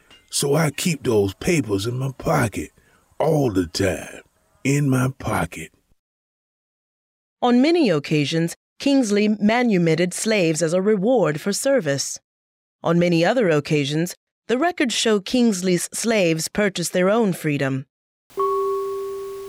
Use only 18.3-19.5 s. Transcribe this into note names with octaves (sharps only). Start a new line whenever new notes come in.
G4 C#6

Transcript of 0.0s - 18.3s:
So I keep those papers in my pocket all the time, in my pocket. On many occasions, Kingsley manumitted slaves as a reward for service. On many other occasions, the records show Kingsley's slaves purchased their own freedom.